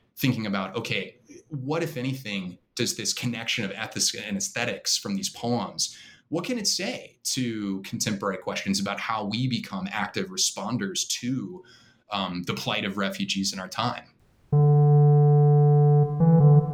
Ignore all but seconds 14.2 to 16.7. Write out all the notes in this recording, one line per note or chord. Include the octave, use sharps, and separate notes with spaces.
D3
E3
D3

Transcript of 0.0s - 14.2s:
thinking about okay, what, if anything, does this connection of ethics and aesthetics from these poems? What can it say to contemporary questions about how we become active responders to um, the plight of refugees in our time?